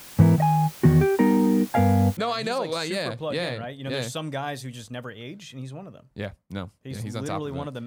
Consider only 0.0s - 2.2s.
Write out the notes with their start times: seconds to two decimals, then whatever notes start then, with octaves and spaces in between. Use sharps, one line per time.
0.19 G#2 E3 B3 E4 A#4
0.38 D#3 D#5 G#5
0.83 E2 D#3 B3 F#4
1.01 G4
1.19 G3 B3 D#4 A#4 A#5
1.74 G2 B3 A#4 E5 F5 G#5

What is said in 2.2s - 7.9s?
No, man. I He's, know, like, uh, super yeah, plugged yeah, in, right? You know, yeah. there's some guys who just never age, and he's one of them. yeah, no, He's, yeah, he's on literally of one of them.